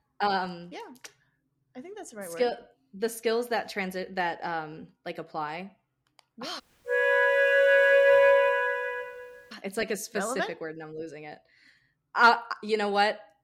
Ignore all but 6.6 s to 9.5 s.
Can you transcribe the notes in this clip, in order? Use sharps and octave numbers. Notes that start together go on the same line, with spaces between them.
B4 C#5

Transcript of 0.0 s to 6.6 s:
Um, yeah. I think that's the right skill, word. The skills that transit that um like apply. Yeah.